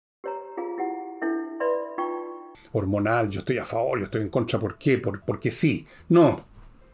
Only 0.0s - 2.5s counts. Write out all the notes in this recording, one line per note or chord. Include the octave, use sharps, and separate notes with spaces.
G4 C#5 A#5
F4 G#4 F5
E4 G4 F#5
D4 E4 A4 E5
B4 D5 E5 B5 C6
D#4 F4 G5 C#6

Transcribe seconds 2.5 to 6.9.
hormonal. Yo estoy a favor, yo estoy en contra. ¿Por qué? Por, porque sí. No.